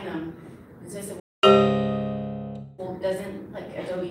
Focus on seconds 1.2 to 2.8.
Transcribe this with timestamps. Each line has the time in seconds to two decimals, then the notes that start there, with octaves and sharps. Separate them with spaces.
1.43 C#2 G#2 G4 D#5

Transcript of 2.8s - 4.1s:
well, doesn't like Adobe